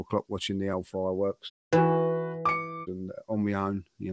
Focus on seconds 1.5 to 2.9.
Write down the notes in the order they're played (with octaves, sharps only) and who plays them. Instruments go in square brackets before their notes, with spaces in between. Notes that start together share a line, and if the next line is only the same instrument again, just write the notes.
[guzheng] E3 [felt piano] F#4 B4
[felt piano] D6 C#7